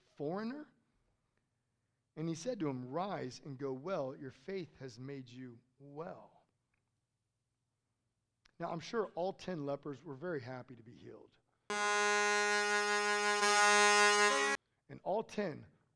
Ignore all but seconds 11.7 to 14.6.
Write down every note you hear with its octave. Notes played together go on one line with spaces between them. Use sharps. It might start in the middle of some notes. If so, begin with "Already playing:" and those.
Already playing: G#3
G#3
C#4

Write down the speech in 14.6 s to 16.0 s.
And all 10